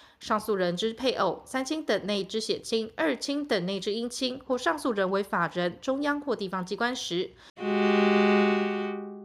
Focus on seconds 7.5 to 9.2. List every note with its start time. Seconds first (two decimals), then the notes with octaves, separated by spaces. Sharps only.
7.61 G#3 F#4 G4